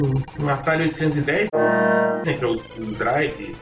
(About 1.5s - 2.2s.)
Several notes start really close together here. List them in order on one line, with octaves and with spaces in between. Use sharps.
D#3 A#2 A3 D#4 G3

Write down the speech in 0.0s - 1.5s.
um Atari 810,